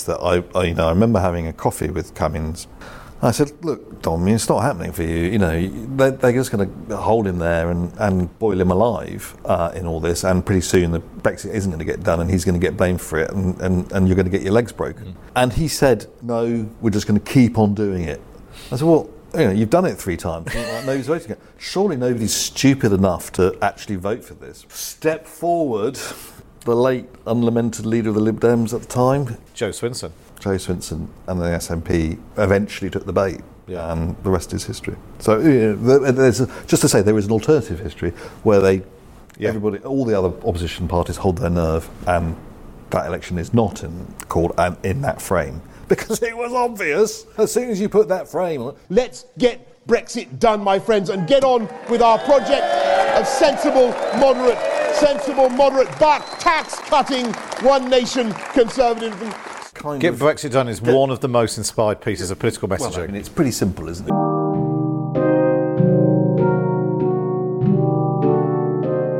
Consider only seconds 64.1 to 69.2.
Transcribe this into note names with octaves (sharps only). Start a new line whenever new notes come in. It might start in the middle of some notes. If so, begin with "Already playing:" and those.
Already playing: D#3 G3 A#3 D#4 G4
C3 D#3 G3
C4 D#4 F#4 C5 D#5
C3 D#3 F#3
A#3 F#4 A#4
A#3 D4 F#4
C3 D#3 G3
A#3 D4 F#4 A4
C4 F#4 C5 D#5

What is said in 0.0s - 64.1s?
that I, I, you know, I remember having a coffee with Cummings. I said, "Look, Dom, it's not happening for you. You know, they, they're just going to hold him there and, and boil him alive uh, in all this, and pretty soon the Brexit isn't going to get done, and he's going to get blamed for it, and, and, and you're going to get your legs broken." And he said, "No, we're just going to keep on doing it." I said, "Well, you know, you've done it three times. Nobody's voting it. Surely nobody's stupid enough to actually vote for this. Step forward, the late unlamented leader of the Lib Dems at the time, Jo Swinson. Jo Swinson, and the SNP eventually took the bait, and the rest is history. So, you know, there's a, just to say, there is an alternative history where they, everybody, all the other opposition parties hold their nerve, and that election is not in, called um, in that frame because it was obvious as soon as you put that frame on. Let's get Brexit done, my friends, and get on with our project of sensible, moderate, sensible, moderate, but tax cutting, one nation conservatism. Get Brexit done is one of the most inspired pieces of political messaging. Well, I mean, it's pretty simple, isn't it?